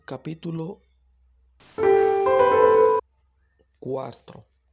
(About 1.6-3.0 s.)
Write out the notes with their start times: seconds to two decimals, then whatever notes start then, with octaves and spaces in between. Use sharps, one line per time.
1.78 A4
1.83 G4
2.26 C5
2.39 B4
2.51 A4
2.62 B4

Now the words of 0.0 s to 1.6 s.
capítulo